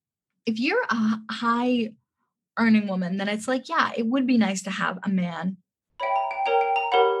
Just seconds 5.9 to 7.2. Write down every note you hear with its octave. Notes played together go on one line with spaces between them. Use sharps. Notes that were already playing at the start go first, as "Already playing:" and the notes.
C#5 E5 G5 B5
A#5
G5
A#4 C#5 G5 A#5
G5
A#5
G4 A#4 C#5 F#5 B5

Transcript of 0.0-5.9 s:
if you're a high earning woman, then it's like, yeah, it would be nice to have a man